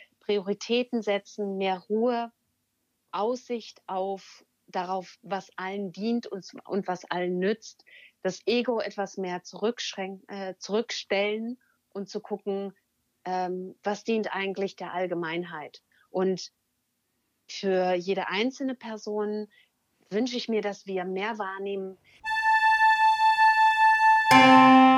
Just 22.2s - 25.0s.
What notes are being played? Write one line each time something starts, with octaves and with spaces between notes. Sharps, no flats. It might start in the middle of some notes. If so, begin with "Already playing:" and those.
A5
C4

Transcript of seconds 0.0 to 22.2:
Prioritäten setzen, mehr Ruhe, Aussicht auf darauf, was allen dient und, und was allen nützt. Das Ego etwas mehr äh, zurückstellen und zu gucken, ähm, was dient eigentlich der Allgemeinheit. Und für jede einzelne Person wünsche ich mir, dass wir mehr wahrnehmen,